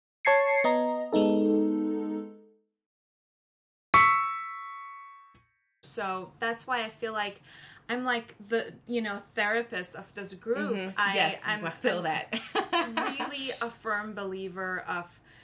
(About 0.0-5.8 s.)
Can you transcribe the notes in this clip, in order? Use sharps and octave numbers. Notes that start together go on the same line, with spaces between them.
C#5 A5 G#6 C7 C#7
B3 D#5 A#5
G#3 B3 D#4 A4
C#6 E6 B6 C#7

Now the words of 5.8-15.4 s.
So that's why I feel like I'm like the, you know, therapist of this group. I, yes, I'm, I feel that. really a firm believer of